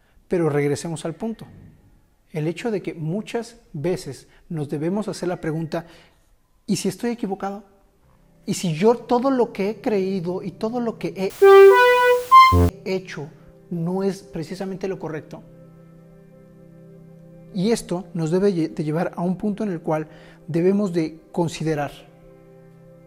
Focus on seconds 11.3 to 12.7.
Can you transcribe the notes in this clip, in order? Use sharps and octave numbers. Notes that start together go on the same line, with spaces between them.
G4
B4
C6
F2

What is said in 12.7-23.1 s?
he hecho no es precisamente lo correcto? Y esto nos debe de llevar a un punto en el cual debemos de considerar